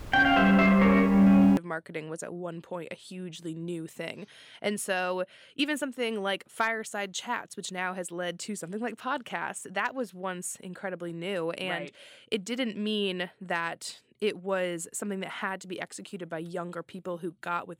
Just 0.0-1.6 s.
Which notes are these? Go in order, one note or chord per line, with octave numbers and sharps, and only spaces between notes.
C#4 G5
F5
G3 C5 E5
G3 C5 E5
C#4 A#4 C#5
G3
C#4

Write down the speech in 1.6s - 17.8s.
of marketing was at one point a hugely new thing. And so even something like fireside chats, which now has led to something like podcasts, that was once incredibly new. And Right. it didn't mean that it was something that had to be executed by younger people who got with